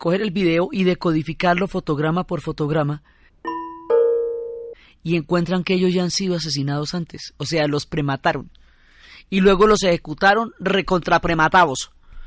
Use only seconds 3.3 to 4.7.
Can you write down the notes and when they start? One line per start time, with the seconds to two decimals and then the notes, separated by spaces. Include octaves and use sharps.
3.45 E4 B5
3.90 A4 A#4 C5 D5 A5